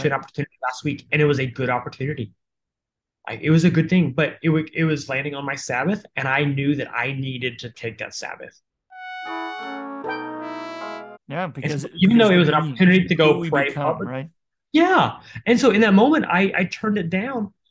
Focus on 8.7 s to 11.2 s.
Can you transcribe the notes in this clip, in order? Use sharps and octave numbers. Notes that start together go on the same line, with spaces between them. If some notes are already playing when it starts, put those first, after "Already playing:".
F#5
E4 G#4 D5 C#6
F#3 A3 C#4
B2 D#4 A4 B4 G5
E4
G#3 D5 F5